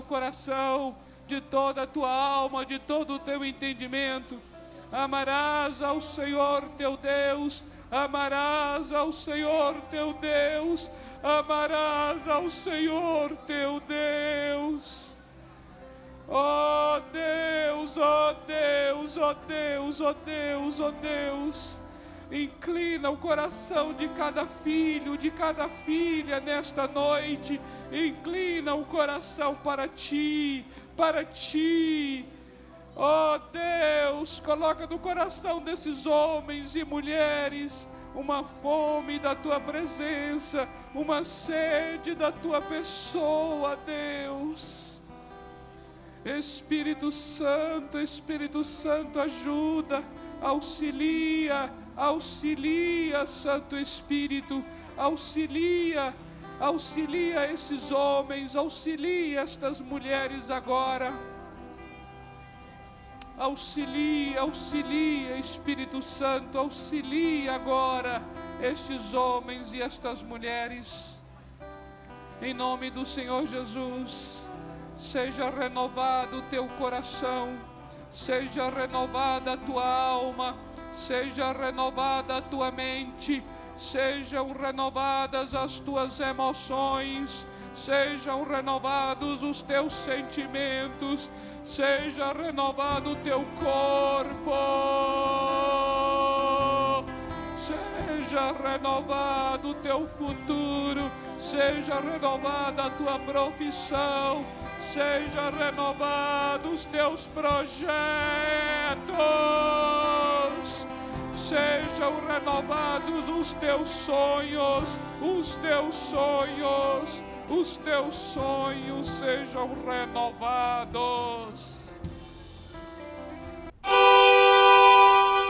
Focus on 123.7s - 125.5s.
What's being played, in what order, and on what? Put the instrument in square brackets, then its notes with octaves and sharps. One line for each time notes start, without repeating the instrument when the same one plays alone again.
[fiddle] G4 B4